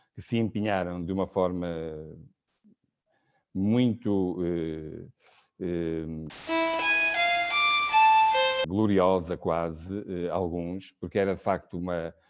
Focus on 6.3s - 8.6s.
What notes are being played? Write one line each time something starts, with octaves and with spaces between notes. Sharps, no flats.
E4
G#5
F5
D6
A5
C5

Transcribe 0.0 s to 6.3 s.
que se empenharam de uma forma muito uh, uh,